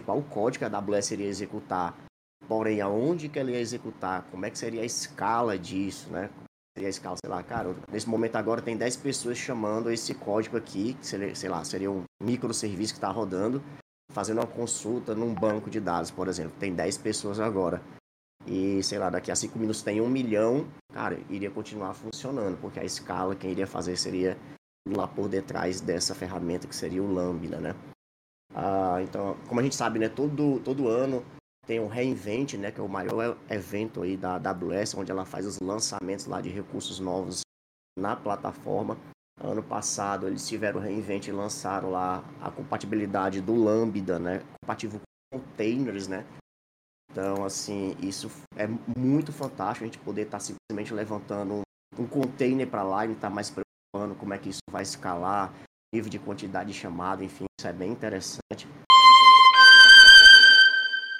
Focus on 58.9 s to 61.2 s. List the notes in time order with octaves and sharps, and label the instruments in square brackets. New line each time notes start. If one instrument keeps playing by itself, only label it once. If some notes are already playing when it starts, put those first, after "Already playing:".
Already playing: [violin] C6
G6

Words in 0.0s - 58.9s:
qual código a AWS iria executar, porém aonde que ele ia executar, como é que seria a escala disso, né? Seria a escala, sei lá, cara, nesse momento agora tem 10 pessoas chamando esse código aqui, que seria, sei lá, seria um microserviço que está rodando, fazendo uma consulta num banco de dados, por exemplo. Tem 10 pessoas agora. E, sei lá, daqui a 5 minutos tem um milhão, cara, iria continuar funcionando, porque a escala quem iria fazer seria lá por detrás dessa ferramenta que seria o Lambda, né? Ah, então, como a gente sabe, né, todo, todo ano tem o Reinvent, né, que é o maior evento aí da AWS, onde ela faz os lançamentos lá de recursos novos na plataforma. Ano passado eles tiveram o Reinvent e lançaram lá a compatibilidade do Lambda, né, compatível com containers, né. Então, assim, isso é muito fantástico a gente poder estar tá simplesmente levantando um, container para lá e não estar tá mais preocupando como é que isso vai escalar, nível de quantidade de chamada, enfim, isso é bem interessante.